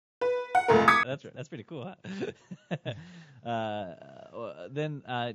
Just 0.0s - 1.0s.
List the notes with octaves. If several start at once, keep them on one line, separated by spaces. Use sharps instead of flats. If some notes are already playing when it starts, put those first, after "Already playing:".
B4
F#5
F1 C#2 A3 A#4
D6 D#6 G#6 B6 C#7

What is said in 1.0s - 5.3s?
that's that's pretty cool. Huh? uh, then uh,